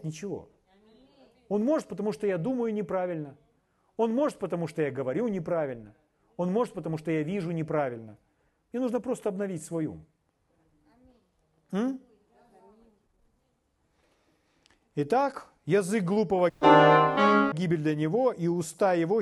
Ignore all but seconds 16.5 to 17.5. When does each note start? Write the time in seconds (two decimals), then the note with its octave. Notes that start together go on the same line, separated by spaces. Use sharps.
16.63 D#3 C4 D4 G4 F#5 A5
17.17 G#3 C#4